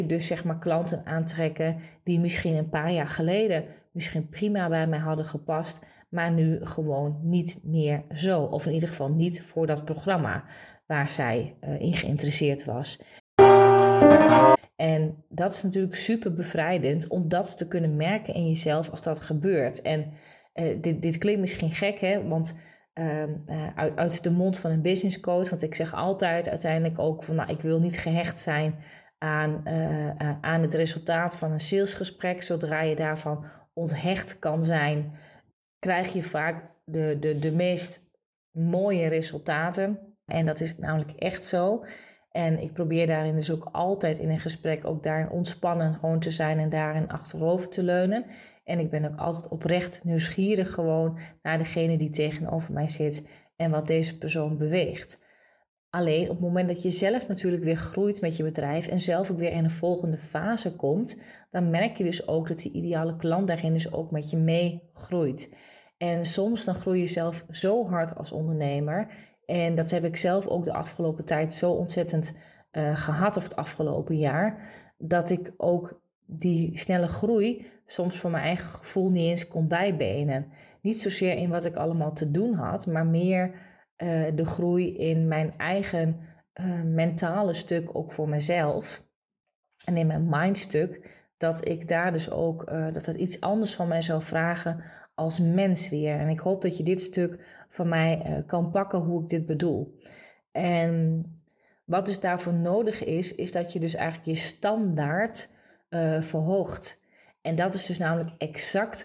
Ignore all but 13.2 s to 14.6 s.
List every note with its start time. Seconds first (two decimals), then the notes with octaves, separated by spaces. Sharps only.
13.39 A#2 G4
14.02 D4
14.10 G#2 D#4
14.20 G#2
14.29 A#2
14.37 C3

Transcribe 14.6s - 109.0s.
En dat is natuurlijk super bevrijdend om dat te kunnen merken in jezelf als dat gebeurt. En uh, dit, dit klinkt misschien gek, hè, want uh, uit, uit de mond van een business coach, want ik zeg altijd uiteindelijk ook van, nou, ik wil niet gehecht zijn aan, aan het resultaat van een salesgesprek. Zodra je daarvan onthecht kan zijn, krijg je vaak de, de, de meest mooie resultaten. En dat is namelijk echt zo. En ik probeer daarin dus ook altijd in een gesprek ook daarin ontspannen gewoon te zijn en daarin achterover te leunen. En ik ben ook altijd oprecht nieuwsgierig gewoon naar degene die tegenover mij zit en wat deze persoon beweegt. Alleen op het moment dat je zelf natuurlijk weer groeit met je bedrijf en zelf ook weer in een volgende fase komt, dan merk je dus ook dat die ideale klant daarin dus ook met je mee groeit. En soms dan groei je zelf zo hard als ondernemer. En dat heb ik zelf ook de afgelopen tijd zo ontzettend uh, gehad, of het afgelopen jaar, dat ik ook die snelle groei soms voor mijn eigen gevoel niet eens kon bijbenen. Niet zozeer in wat ik allemaal te doen had, maar meer uh, de groei in mijn eigen uh, mentale stuk ook voor mezelf. En in mijn mindstuk, dat ik daar dus ook, uh, dat het iets anders van mij zou vragen als mens weer. En ik hoop dat je dit stuk van mij kan pakken hoe ik dit bedoel. En wat dus daarvoor nodig is, is dat je dus eigenlijk je standaard verhoogt. En dat is dus namelijk exact